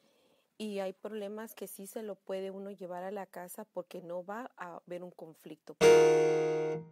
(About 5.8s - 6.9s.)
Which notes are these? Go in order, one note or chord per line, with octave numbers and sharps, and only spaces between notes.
D#3 F4 F#4 G#4 A#4